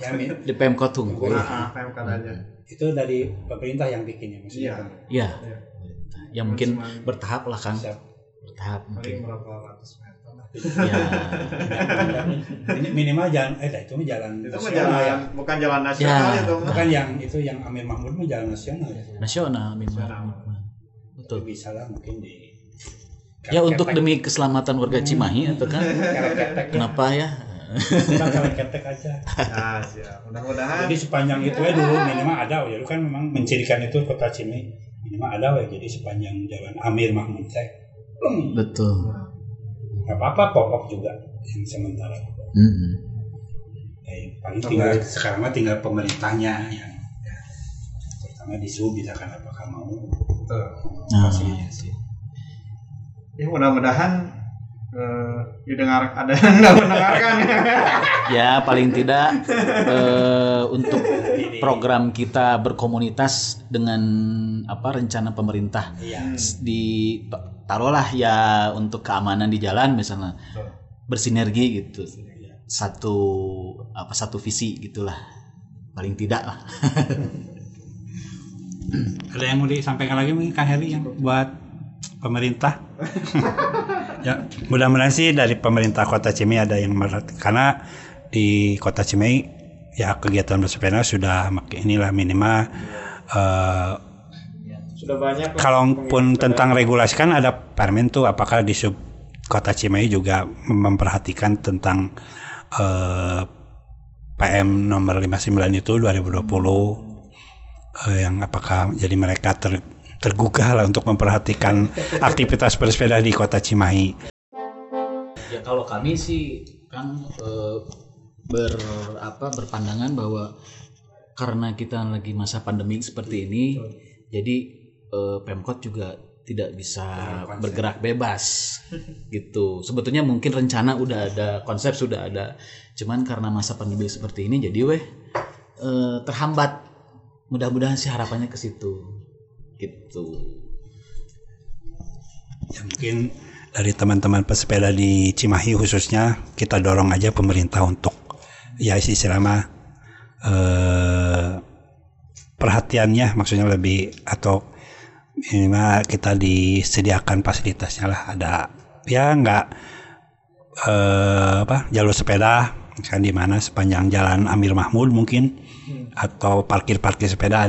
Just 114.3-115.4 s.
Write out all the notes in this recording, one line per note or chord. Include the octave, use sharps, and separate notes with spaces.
A3 C4
A3 C4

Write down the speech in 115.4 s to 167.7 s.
ya kalau kami sih kan eh, ber apa berpandangan bahwa karena kita lagi masa pandemi seperti ini jadi eh, Pemkot juga tidak bisa bergerak bebas gitu. Sebetulnya mungkin rencana udah ada, konsep sudah ada. Cuman karena masa pandemi seperti ini jadi weh eh, terhambat. Mudah-mudahan sih harapannya ke situ. Gitu. Ya, mungkin dari teman-teman pesepeda di Cimahi khususnya kita dorong aja pemerintah untuk ya istilah mah eh, perhatiannya maksudnya lebih atau minimal kita disediakan fasilitasnya lah. Ada ya nggak eh, apa jalur sepeda kan di mana sepanjang jalan Amir Mahmud mungkin atau parkir-parkir sepeda